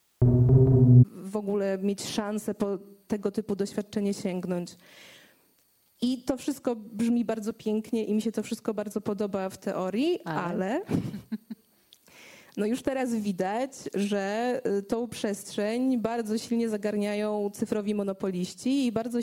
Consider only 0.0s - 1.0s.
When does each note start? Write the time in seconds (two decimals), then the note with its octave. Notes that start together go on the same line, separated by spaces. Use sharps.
0.22 B2
0.49 C3
0.67 C3
0.74 B2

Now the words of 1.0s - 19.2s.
w ogóle mieć szansę po tego typu doświadczenie sięgnąć. I to wszystko brzmi bardzo pięknie i mi się to wszystko bardzo podoba w teorii, ale, ale no już teraz widać, że y, tą przestrzeń bardzo silnie zagarniają cyfrowi monopoliści i bardzo